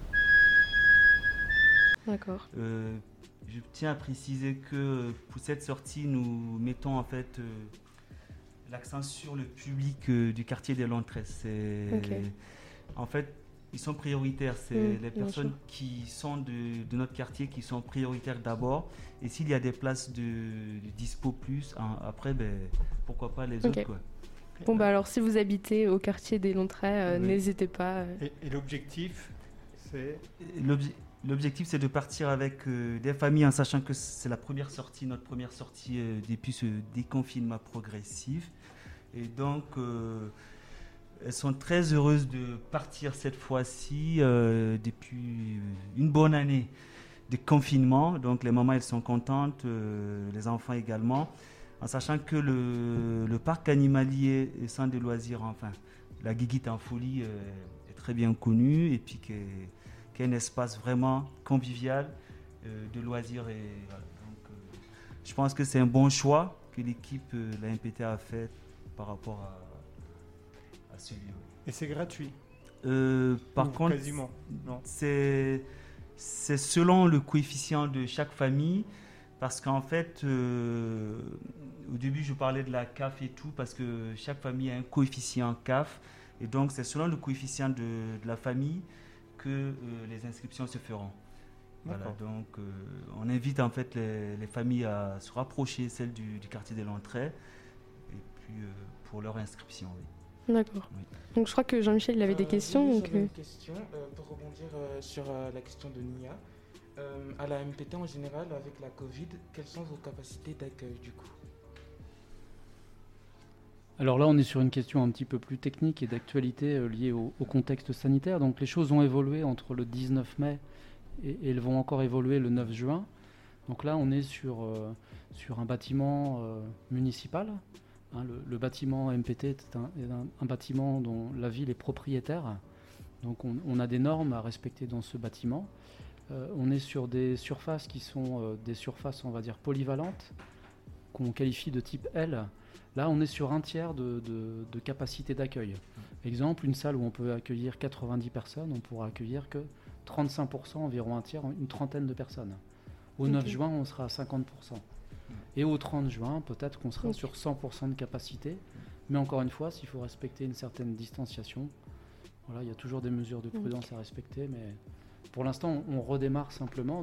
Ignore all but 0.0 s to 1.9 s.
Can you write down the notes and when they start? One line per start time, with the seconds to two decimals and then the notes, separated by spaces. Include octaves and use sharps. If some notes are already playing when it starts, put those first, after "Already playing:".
0.13 G#6
1.49 A6
1.76 G#6